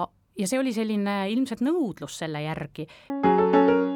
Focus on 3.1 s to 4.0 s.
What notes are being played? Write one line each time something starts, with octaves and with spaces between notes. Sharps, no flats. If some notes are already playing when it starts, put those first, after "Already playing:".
Already playing: C#4
F#3 G#4
A4
C#4 A4
A#4